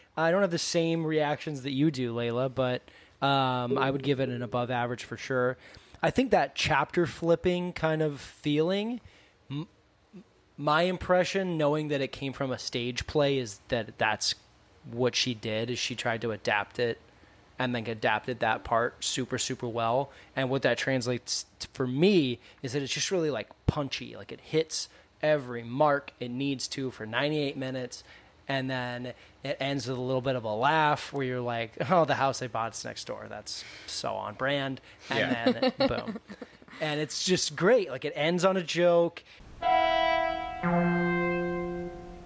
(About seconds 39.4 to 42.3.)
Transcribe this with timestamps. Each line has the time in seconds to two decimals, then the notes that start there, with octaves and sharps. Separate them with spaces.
39.62 E4 F5 F#5
40.63 F3 C5